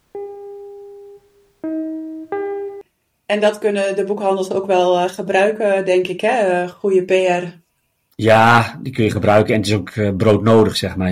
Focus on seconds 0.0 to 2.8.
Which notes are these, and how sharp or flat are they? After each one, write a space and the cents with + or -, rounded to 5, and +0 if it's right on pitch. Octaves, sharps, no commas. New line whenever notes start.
G4 +45
D#4 +35
G4 +35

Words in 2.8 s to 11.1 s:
En dat kunnen de boekhandels ook wel uh, gebruiken, denk ik, hè? goede PR. Ja, die kun je gebruiken en het is ook broodnodig, zeg maar.